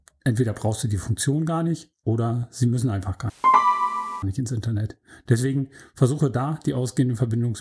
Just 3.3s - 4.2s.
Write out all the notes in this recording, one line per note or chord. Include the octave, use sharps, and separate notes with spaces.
C6
B5 D6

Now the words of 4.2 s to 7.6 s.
nicht ins Internet. Deswegen versuche da die ausgehenden Verbindungen